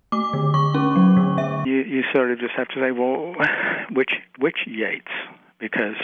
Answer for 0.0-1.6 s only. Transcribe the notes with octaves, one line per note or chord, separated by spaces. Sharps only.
A3 D6
D3
D3 C#6
C#4
F#3
D3
D3 E5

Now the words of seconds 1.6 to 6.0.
you you sort of just have to say, "Well, which which Yeats?" Because